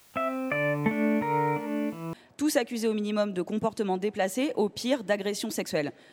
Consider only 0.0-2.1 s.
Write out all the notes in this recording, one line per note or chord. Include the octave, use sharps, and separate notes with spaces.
C4 E5
D3 D5
A3
D4
D3 A#4
A3 D4
E3